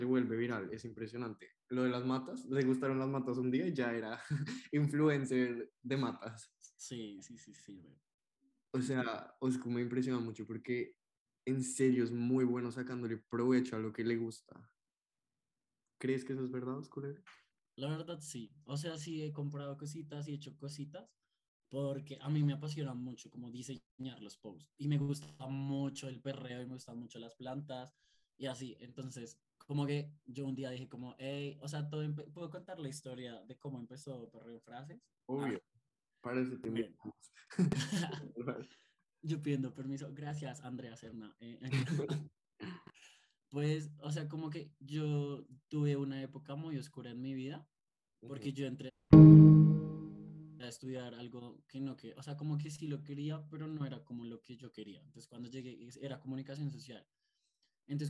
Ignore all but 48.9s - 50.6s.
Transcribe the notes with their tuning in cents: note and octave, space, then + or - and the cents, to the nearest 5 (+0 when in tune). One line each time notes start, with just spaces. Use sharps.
D#3 +0 G#3 -10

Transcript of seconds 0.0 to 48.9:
le vuelve viral, es impresionante. Lo de las matas, le gustaron las matas un día y ya era influencer de matas. Sí, sí, sí, sí. O sea, os como me impresiona mucho porque en serio es muy bueno sacándole provecho a lo que le gusta. ¿Crees que eso es verdad, Osculer? La verdad sí. O sea, sí he comprado cositas y he hecho cositas porque a mí me apasiona mucho como diseñar los posts y me gusta mucho el perreo y me gustan mucho las plantas y así. Entonces, como que yo un día dije como, hey, o sea, todo ¿puedo contar la historia de cómo empezó Perreo Frases? Obvio. Para eso te Yo pidiendo permiso. Gracias, Andrea Serna. Eh, pues, o sea, como que yo tuve una época muy oscura en mi vida, porque yo entré